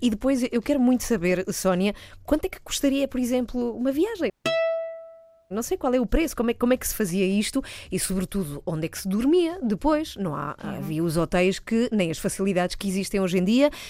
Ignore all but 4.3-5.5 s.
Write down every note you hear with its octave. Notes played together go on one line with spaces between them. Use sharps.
E5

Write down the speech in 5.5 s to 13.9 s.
Não sei qual é o preço, como é, como é que se fazia isto e, sobretudo, onde é que se dormia depois. Não há, uhum. havia os hotéis que nem as facilidades que existem hoje em dia.